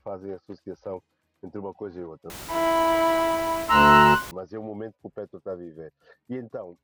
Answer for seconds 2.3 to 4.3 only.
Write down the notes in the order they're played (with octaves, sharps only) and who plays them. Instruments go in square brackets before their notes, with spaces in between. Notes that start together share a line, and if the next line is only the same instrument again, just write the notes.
[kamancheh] E4 B5
[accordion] D2 A#5 E6 [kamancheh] C6 F#6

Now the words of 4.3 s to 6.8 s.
mas é o momento que o Petro está a viver. E então,